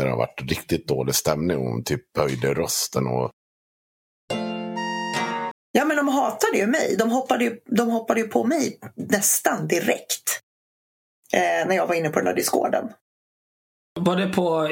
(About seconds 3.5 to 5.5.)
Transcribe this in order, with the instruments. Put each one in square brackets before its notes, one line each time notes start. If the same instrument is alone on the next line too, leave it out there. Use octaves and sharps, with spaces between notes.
[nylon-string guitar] F3 A3 [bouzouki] F5
[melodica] A#5
[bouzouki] D#3 F#3 A#3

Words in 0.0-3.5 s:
Där det har varit riktigt dålig stämning. Och de typ höjde rösten. Och...